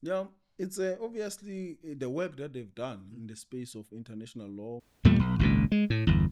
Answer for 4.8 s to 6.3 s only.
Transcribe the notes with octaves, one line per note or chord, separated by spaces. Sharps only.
E2 A#2 G3 A3
B1
G#1 C#2 A#2
G#3
A2
G1 E2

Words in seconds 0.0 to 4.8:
Yeah, it's uh, obviously uh, the work that they've done in the space of international law,